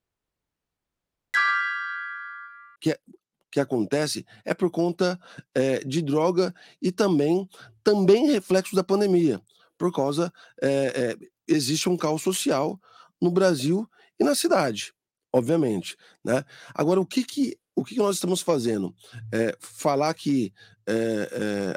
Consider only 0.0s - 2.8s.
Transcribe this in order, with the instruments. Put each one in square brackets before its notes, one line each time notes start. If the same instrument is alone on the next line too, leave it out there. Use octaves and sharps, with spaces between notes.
[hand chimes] D6 F6 G6 G#6 B6